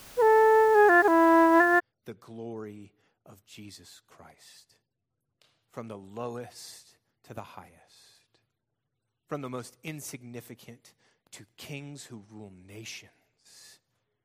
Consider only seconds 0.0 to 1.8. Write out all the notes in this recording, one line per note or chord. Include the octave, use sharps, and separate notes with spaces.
B4
A4
G#4
F4
G#4
E4
F4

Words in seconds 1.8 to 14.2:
the glory of Jesus Christ from the lowest to the highest, from the most insignificant to kings who rule nations.